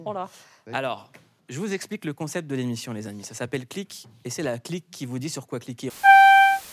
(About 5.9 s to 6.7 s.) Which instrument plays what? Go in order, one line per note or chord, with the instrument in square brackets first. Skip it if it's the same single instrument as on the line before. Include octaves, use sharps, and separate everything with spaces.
[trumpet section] G5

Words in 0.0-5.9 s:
Oh. Alors, je vous explique le concept de l'émission, les amis. Ça s'appelle Click, et c'est la clique qui vous dit sur quoi cliquer.